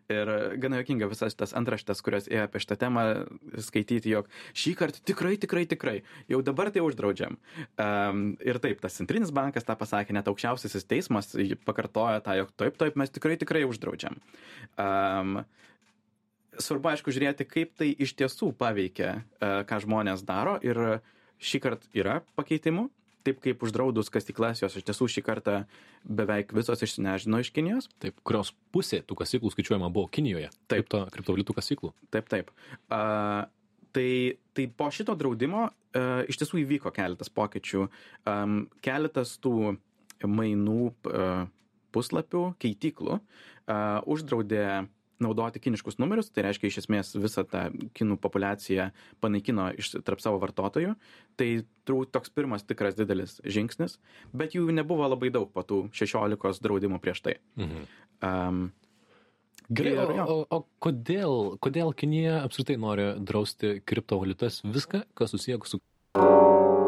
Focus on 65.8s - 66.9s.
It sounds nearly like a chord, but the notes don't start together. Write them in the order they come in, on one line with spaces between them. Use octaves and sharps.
G2 F#3 C#3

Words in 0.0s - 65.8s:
Ir gana jokinga visas tas antraštas, kurios ėjo apie šitą temą, skaityti, jog šį kartą tikrai, tikrai, tikrai, jau dabar tai uždraudžiam. Um, ir taip, tas centrinis bankas tą pasakė, net aukščiausiasis teismas pakartojo tą, jog taip, taip, mes tikrai, tikrai uždraudžiam. Um, svarbu aišku žiūrėti, kaip tai iš tiesų paveikia, e, ką žmonės daro ir šį kartą yra pakeitimų. Taip kaip uždraudus kasyklas, jos iš tiesų šį kartą beveik visos išsinežino iš Kinijos. Taip, kurios pusė tų kasyklų skaičiuojama buvo Kinijoje. Taip, to kriptovaliutų kasyklų. Taip, taip. Uh, tai, tai po šito draudimo uh, iš tiesų įvyko keletas pokyčių. Um, keletas tų mainų uh, puslapių, keityklų uh, uždraudė naudoti kiniškus numerius, tai reiškia iš esmės visą tą kinų populiaciją panaikino iš, tarp savo vartotojų. Tai turbūt toks pirmas tikras didelis žingsnis, bet jų nebuvo labai daug po tų 16 draudimų prieš tai. Mhm. Um, Gerai, o, o, o kodėl, kodėl Kinija apskritai nori drausti kriptovaliutas, viską, kas susiję su